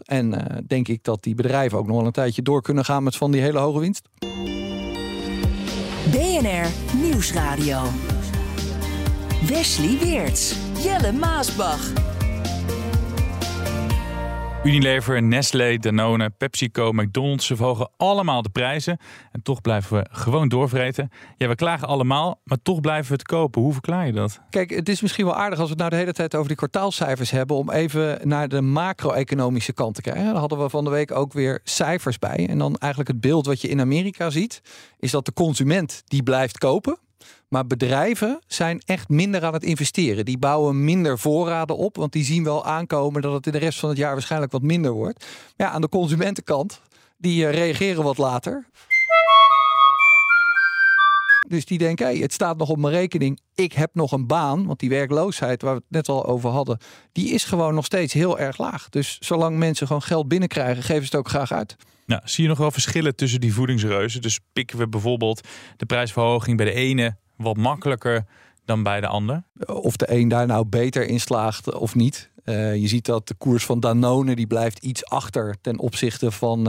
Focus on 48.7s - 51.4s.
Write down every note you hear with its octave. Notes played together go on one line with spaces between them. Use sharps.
C7
E5
C#6
D#6
C#6
D7
F6
G6
D6
G#6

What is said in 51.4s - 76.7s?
Dus die denken, hey, het staat nog op mijn rekening. Ik heb nog een baan, want die werkloosheid waar we het net al over hadden, die is gewoon nog steeds heel erg laag. Dus zolang mensen gewoon geld binnenkrijgen, geven ze het ook graag uit. Nou, zie je nog wel verschillen tussen die voedingsreuzen? Dus pikken we bijvoorbeeld de prijsverhoging bij de ene wat makkelijker dan bij de ander? Of de een daar nou beter in slaagt of niet. Uh, je ziet dat de koers van Danone die blijft iets achter ten opzichte van